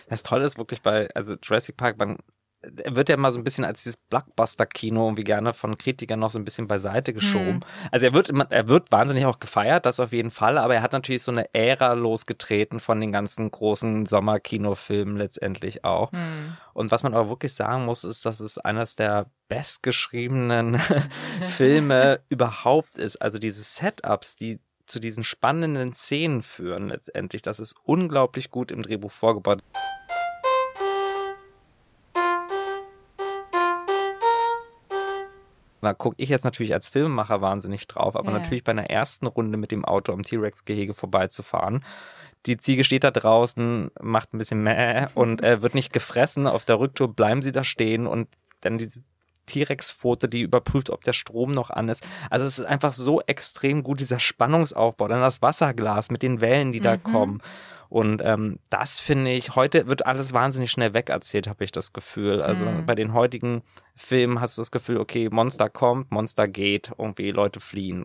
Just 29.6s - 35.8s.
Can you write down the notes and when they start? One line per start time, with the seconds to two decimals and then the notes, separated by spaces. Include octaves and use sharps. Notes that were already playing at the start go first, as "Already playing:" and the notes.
29.75 G5
30.10 F5
30.44 C5
30.78 G4
32.16 F4
32.50 G4
33.19 G4
33.53 F4
33.88 G4
34.22 A#4
34.91 G4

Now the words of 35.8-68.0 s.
Da gucke ich jetzt natürlich als Filmemacher wahnsinnig drauf, aber ja. natürlich bei einer ersten Runde mit dem Auto am T-Rex-Gehege vorbeizufahren. Die Ziege steht da draußen, macht ein bisschen mäh und äh, wird nicht gefressen. Auf der Rücktour bleiben sie da stehen und dann diese T-Rex-Foto, die überprüft, ob der Strom noch an ist. Also es ist einfach so extrem gut, dieser Spannungsaufbau. Dann das Wasserglas mit den Wellen, die mhm. da kommen. Und ähm, das finde ich, heute wird alles wahnsinnig schnell wegerzählt, habe ich das Gefühl. Also mhm. bei den heutigen Filmen hast du das Gefühl, okay, Monster kommt, Monster geht, irgendwie Leute fliehen.